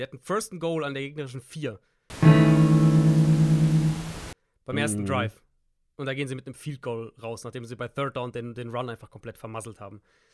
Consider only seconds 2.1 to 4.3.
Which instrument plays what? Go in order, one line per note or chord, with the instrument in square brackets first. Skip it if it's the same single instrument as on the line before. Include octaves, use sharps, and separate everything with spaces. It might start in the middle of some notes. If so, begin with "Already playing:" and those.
[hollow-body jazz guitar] D#3 E3 A3 C#4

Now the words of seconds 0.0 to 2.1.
Die hatten First and Goal an der gegnerischen 4